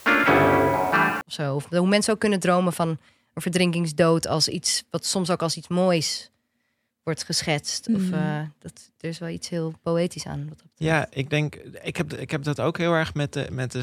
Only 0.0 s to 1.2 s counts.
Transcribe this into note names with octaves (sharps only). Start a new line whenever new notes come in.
A3 A#3 C#4 D4 F4
G1 D2 C#3 G3 C#4 E4
F#2
E3 G3 A3 D4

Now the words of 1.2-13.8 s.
Of zo. Of hoe mensen ook kunnen dromen van een verdrinkingsdood als iets wat soms ook als iets moois wordt geschetst. Of Mhm. eh, dat, er is wel iets heel poëtisch aan. Wat dat. Ja, ik denk, ik heb, ik heb dat ook heel erg met de, met de